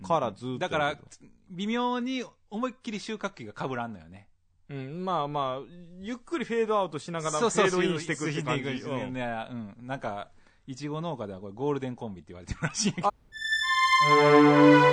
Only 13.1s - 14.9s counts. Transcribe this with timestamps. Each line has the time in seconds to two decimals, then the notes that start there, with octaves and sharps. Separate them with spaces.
13.32 A6
13.61 C6
14.00 D3
14.45 B4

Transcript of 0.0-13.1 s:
からずっとだからやけど、微妙に思いっきり収穫期が被らんのよね。うん、まあまあ、ゆっくりフェードアウトしながら、フそうそうェードインしていくって感じ。していくうんねうん。なんか、いちご農家ではこれゴールデンコンビって言われてるらしいけど。